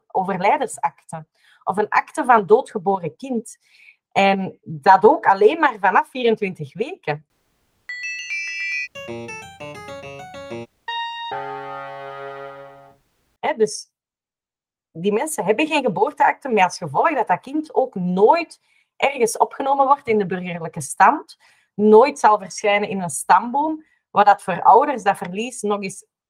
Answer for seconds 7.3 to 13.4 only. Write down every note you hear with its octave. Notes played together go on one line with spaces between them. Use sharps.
B6
E7
F7
D7
B6
B6
D#7
C#5
A#2
A4
G5
D3
G#4
C#4
C#3
F#5
C#4
A#2
A#5
C#3 G#4 G5 A5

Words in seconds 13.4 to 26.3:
Hè? Dus die mensen hebben geen geboorteakte, maar als gevolg dat dat kind ook nooit ergens opgenomen wordt in de burgerlijke stand, nooit zal verschijnen in een stamboom, wat dat voor ouders dat verlies nog eens